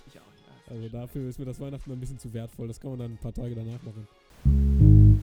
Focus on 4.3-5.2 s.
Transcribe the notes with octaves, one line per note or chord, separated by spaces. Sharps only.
C#2
G#1 G#2 D#3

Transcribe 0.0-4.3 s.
Ich auch nicht. Also dafür ist mir das Weihnachten ein bisschen zu wertvoll. Das kann man dann ein paar Tage danach machen.